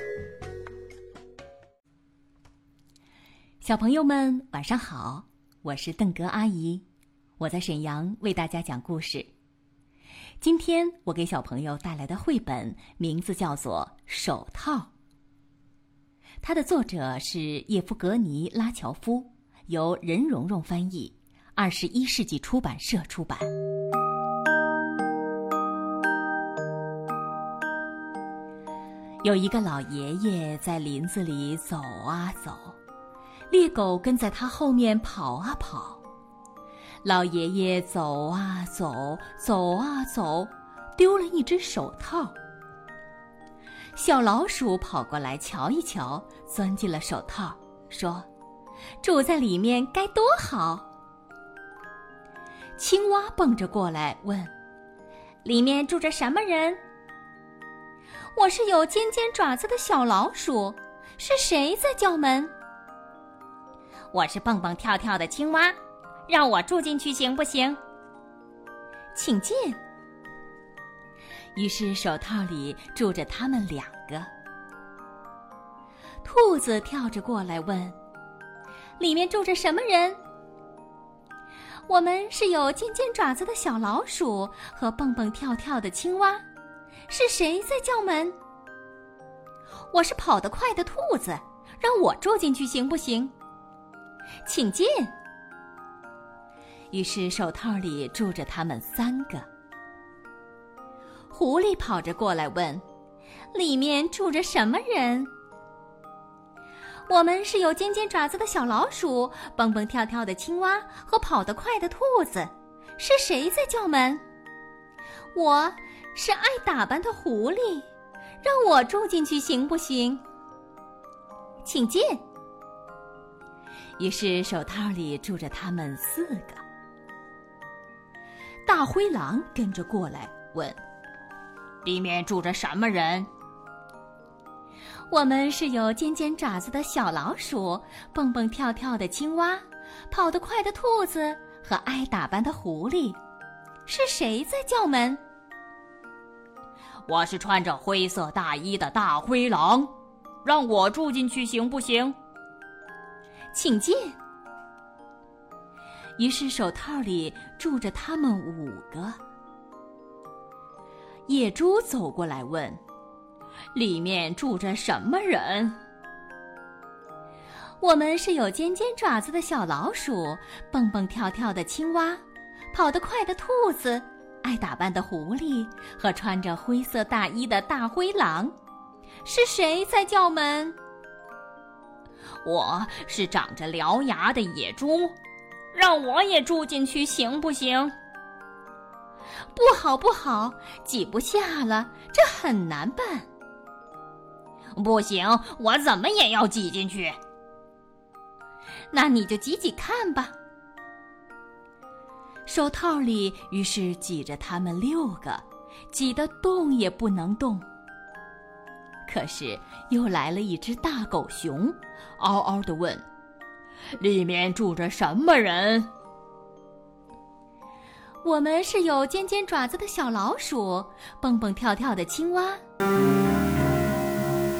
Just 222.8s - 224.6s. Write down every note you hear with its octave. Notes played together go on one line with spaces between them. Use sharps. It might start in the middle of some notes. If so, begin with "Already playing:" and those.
Already playing: G3 G4
C#3
D#2
C#2
C#2
C#2